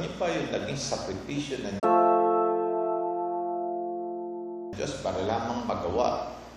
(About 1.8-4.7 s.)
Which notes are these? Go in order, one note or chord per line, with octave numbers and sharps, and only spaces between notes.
F3 A3 E5